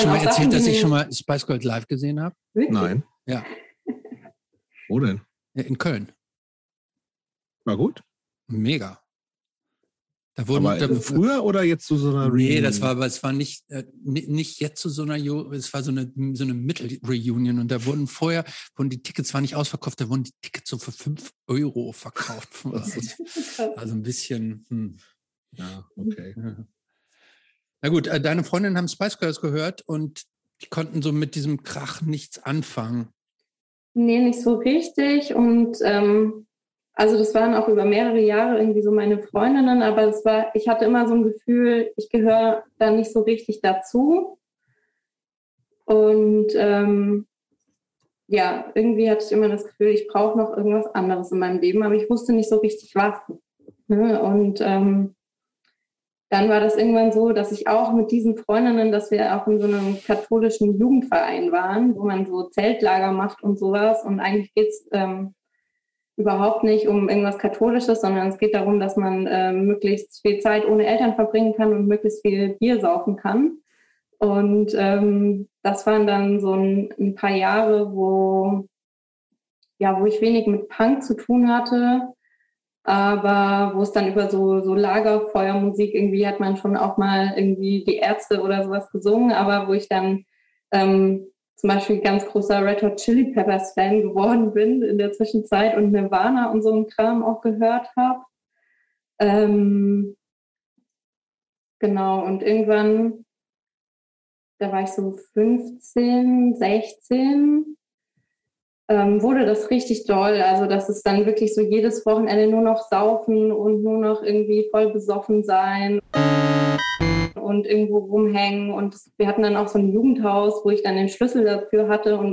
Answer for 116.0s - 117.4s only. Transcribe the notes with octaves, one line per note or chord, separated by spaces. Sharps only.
D3 C#4 D#5
B5 G6 A#6
G1 E3 C7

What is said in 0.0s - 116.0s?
schon mal erzählt, Sachen, dass ich schon mal Spice Girls live gesehen habe? Wirklich? Nein. Ja. Wo denn? In Köln. War gut? Mega. Da wurden, Aber da, früher oder jetzt zu so einer Nee, Reunion? das war, aber es war nicht, äh, ni- nicht jetzt zu so einer, Jo- es war so eine, so eine Mittelreunion und da wurden vorher, wurden die Tickets zwar nicht ausverkauft, da wurden die Tickets so für fünf Euro verkauft. Also ein bisschen, hm. Ja, okay. Na gut, äh, deine Freundinnen haben Spice Girls gehört und die konnten so mit diesem Krach nichts anfangen. Nee, nicht so richtig. Und ähm, also das waren auch über mehrere Jahre irgendwie so meine Freundinnen, aber es war, ich hatte immer so ein Gefühl, ich gehöre da nicht so richtig dazu. Und ähm, ja, irgendwie hatte ich immer das Gefühl, ich brauche noch irgendwas anderes in meinem Leben, aber ich wusste nicht so richtig was. Ne? Und ähm, dann war das irgendwann so, dass ich auch mit diesen Freundinnen, dass wir auch in so einem katholischen Jugendverein waren, wo man so Zeltlager macht und sowas. Und eigentlich geht's ähm, überhaupt nicht um irgendwas Katholisches, sondern es geht darum, dass man ähm, möglichst viel Zeit ohne Eltern verbringen kann und möglichst viel Bier saufen kann. Und ähm, das waren dann so ein, ein paar Jahre, wo ja, wo ich wenig mit Punk zu tun hatte, aber wo es dann über so, so Lagerfeuermusik irgendwie hat man schon auch mal irgendwie die Ärzte oder sowas gesungen, aber wo ich dann ähm, zum Beispiel ganz großer Red Hot Chili Peppers Fan geworden bin in der Zwischenzeit und Nirvana und so ein Kram auch gehört habe. Ähm, genau, und irgendwann, da war ich so 15, 16, ähm, wurde das richtig doll. Also, dass es dann wirklich so jedes Wochenende nur noch saufen und nur noch irgendwie voll besoffen sein